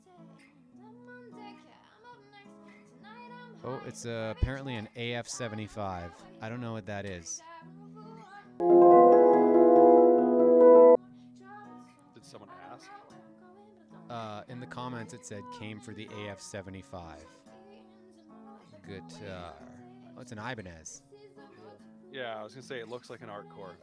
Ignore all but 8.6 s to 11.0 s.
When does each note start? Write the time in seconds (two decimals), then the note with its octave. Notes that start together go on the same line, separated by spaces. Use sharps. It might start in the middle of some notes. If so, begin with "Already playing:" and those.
Already playing: F3 G#4
8.69 G#3 C4 F4
8.81 C5
8.90 B3 B4
9.12 E4 G#4
9.33 B3 G#4
9.54 E4 F4
9.76 B3 G#4
9.97 E4
10.18 B3
10.39 E4
10.60 A3 B4
10.75 A4